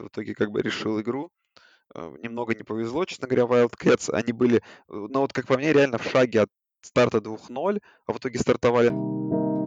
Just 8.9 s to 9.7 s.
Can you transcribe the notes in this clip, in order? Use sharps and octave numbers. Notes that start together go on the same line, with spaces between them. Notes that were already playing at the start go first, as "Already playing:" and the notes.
Already playing: C3 D#3 G3 A#3 D#4
C3 D#3 G3 A#3 D#4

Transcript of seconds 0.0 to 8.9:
в итоге как бы решил игру. Э, немного не повезло, честно говоря, Wildcats, они были, ну вот как по мне, реально в шаге от старта 2-0, а в итоге стартовали